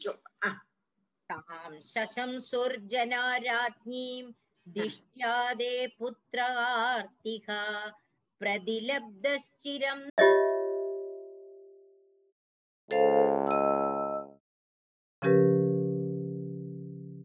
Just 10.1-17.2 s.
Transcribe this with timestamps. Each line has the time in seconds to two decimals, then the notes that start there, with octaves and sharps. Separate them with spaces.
10.18 F4 G4 C#5 D#5 E5
12.91 C#2 A4 C5 F5
13.47 D#5 E6
15.22 C#3 F3 C#4 G4 A#4 B4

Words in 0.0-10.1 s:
சொல்றான். தாம் சசம் சொர்ஜனா திஷ்யாதே புத்திரார்த்திகா. प्रतिलब्धश्चिरं